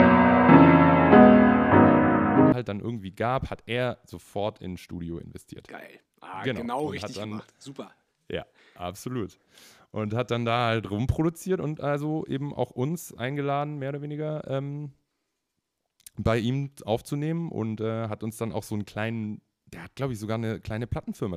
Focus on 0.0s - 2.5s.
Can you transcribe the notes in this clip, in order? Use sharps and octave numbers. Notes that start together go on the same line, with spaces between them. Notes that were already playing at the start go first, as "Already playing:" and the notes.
Already playing: F#1 E2 B2 F#3
F2 C#3 E3
C#2 B2 G#3 B3
G#1 F#2 D#3 G#3 B3
C3 D#3 G#3